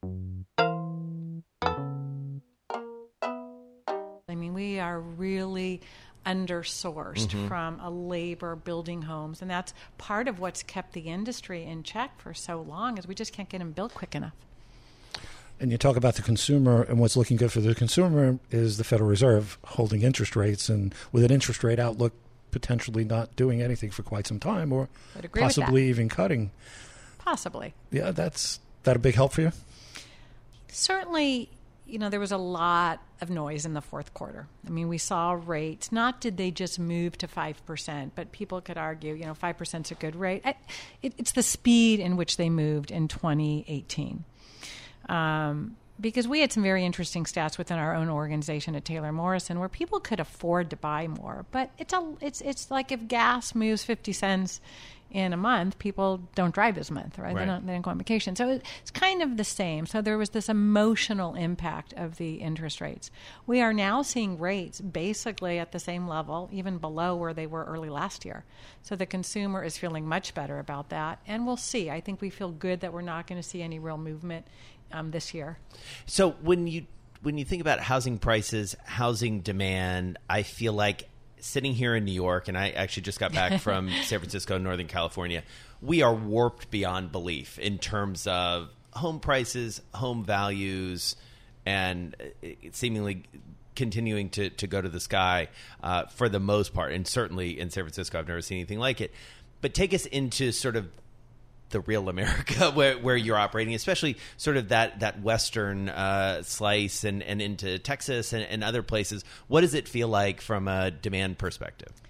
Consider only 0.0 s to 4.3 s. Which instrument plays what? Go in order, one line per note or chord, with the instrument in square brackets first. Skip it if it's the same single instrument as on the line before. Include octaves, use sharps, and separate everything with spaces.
[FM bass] F#2
[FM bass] E3 [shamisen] A#4 C5 F5
[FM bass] E2 [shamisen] B3 A4
[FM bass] C#3
[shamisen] A#3 A#4
B3 B4 E5
G3 D#4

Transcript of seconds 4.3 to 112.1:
I mean, we are really undersourced Mhm. from a labor building homes, and that's part of what's kept the industry in check for so long is we just can't get them built quick enough. And you talk about the consumer, and what's looking good for the consumer is the Federal Reserve holding interest rates, and with an interest rate outlook potentially not doing anything for quite some time, or Would agree with that. possibly even cutting. Possibly. Yeah, that's that a big help for you? certainly, you know, there was a lot of noise in the fourth quarter. I mean, we saw rates, not did they just move to 5%, but people could argue, you know, 5% is a good rate. I, it, it's the speed in which they moved in 2018. Um, because we had some very interesting stats within our own organization at Taylor Morrison where people could afford to buy more. But it's a it's it's like if gas moves fifty cents in a month, people don't drive this month, right? Right. They don't they don't go on vacation. So it's kind of the same. So there was this emotional impact of the interest rates. We are now seeing rates basically at the same level, even below where they were early last year. So the consumer is feeling much better about that, and we'll see. I think we feel good that we're not going to see any real movement um, this year. So when you when you think about housing prices, housing demand, I feel like sitting here in New York, and I actually just got back from San Francisco, Northern California. We are warped beyond belief in terms of home prices, home values, and it seemingly continuing to, to go to the sky uh, for the most part. And certainly in San Francisco, I've never seen anything like it. But take us into sort of the real America where, where you're operating, especially sort of that that western uh, slice and, and into Texas and, and other places. What does it feel like from a demand perspective?